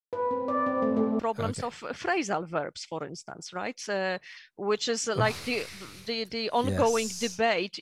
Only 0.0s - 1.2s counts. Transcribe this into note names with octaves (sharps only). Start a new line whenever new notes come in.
B4
C4
D5
C4
A3
A3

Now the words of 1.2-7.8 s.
problems okay. of phrasal verbs, for instance, right? Uh, which is like the, the, the ongoing yes. debate.